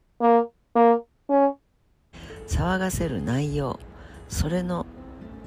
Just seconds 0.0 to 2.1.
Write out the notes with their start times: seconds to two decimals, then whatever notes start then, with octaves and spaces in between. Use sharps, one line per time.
0.21 A#3
0.76 A#3
1.30 C#4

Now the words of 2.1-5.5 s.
騒がせる内容それの